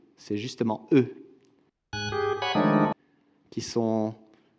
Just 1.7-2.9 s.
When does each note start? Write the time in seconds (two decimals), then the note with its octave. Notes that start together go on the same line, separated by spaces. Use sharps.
1.93 G#2 G#5 F#6
2.12 G4 G#4
2.42 C#5 F#5 G#5 B5
2.55 D#3 F3 G#3 A3 D4 D#4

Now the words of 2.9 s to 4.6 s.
qui sont